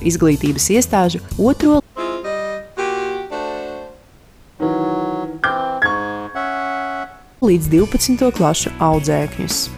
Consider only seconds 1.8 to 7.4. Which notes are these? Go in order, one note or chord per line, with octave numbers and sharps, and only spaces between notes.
G#3 C4 E4 F4
G3 D#5
A#2 F#4 G4
A3 D4 F#4 C5
D#3 E3 F#3
E3 C4 D6 G6
G#2 C#6 G#6
C#4 E5 F#5